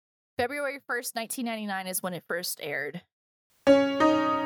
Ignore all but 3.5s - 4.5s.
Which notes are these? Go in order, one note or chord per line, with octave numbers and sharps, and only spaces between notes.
C#4
D#4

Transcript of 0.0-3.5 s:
February first, nineteen ninety nine, is when it first aired.